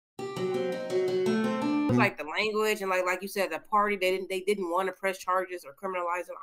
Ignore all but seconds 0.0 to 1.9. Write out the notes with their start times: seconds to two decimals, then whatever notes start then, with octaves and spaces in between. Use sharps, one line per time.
0.19 G4
0.36 F#3
0.54 C4
0.72 D#4
0.90 F#3
1.08 F#3
1.26 A3
1.44 C4
1.62 D4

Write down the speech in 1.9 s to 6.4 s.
was like the language, and like like you said, the party they didn't they didn't want to press charges or criminalize them.